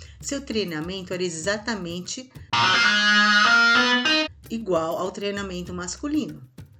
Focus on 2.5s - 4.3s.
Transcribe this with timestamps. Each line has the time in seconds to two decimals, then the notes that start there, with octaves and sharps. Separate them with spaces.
2.53 A#2
2.63 F#3
2.74 A#3
2.84 G#3
3.45 A#3
3.75 B3
4.05 D#4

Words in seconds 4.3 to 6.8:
igual ao treinamento masculino.